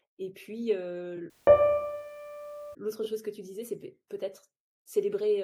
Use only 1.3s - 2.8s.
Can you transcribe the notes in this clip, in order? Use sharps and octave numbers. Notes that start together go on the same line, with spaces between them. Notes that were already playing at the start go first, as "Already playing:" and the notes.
D5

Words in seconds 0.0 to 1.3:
Et puis euh,